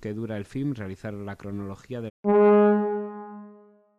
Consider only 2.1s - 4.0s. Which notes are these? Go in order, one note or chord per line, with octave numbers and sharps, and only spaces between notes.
G#3